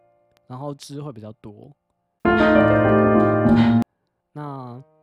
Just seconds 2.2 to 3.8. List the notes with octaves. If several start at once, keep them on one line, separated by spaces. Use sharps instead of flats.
A3 F4
D#4
A2 D5
C5
A3 G4
D#4
A2 F4
A#2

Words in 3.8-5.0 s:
那